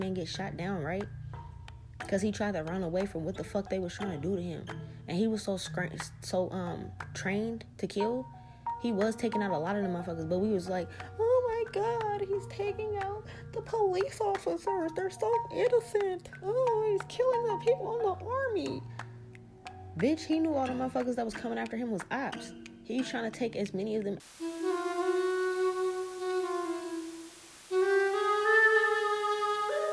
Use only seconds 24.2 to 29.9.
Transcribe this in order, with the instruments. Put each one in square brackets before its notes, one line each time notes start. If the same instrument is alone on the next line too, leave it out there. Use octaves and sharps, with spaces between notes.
[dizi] E4
F#4
F4
F4
F#4
F#4
F4
E4
F#4
G4
G#4
A4
G#4
D5
D#5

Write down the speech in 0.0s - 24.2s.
man get shot down, right? Because he tried to run away from what the fuck they was trying to do to him. And he was so scr- so um trained to kill. He was taking out a lot of the motherfuckers. But we was like, oh my God, he's taking out the police officers. They're so innocent. Oh, he's killing the people in the army. Bitch, he knew all the motherfuckers that was coming after him was ops. He's trying to take as many of them